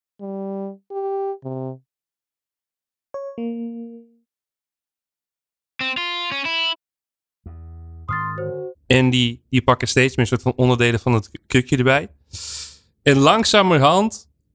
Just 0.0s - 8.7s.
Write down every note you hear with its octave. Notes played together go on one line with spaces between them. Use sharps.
G3
G4
C3
C#5
A#3
C4
F4
C#4
E4
E2
G#2 D#3 C#4 C6 D#6 F6 A6
F#2 D3 F#4 C5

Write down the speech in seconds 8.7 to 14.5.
En die, die pakken steeds meer soort van onderdelen van het krukje erbij. En langzamerhand